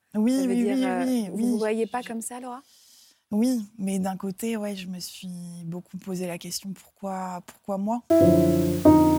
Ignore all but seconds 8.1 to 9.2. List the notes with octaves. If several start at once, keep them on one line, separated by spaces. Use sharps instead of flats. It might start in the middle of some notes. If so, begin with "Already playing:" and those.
Already playing: E4
F#2 D3 F3
F2 D3 F3 D#4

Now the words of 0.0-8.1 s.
Oui, Ça veut oui, dire, oui, euh, oui, Vous oui. ne voyez pas comme ça, Laura? Oui, mais d'un côté, ouais, je me suis beaucoup posé la question pourquoi, pourquoi moi?